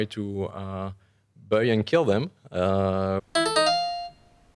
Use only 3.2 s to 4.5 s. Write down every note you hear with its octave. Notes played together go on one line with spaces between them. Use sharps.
E4
A4
D#4
F5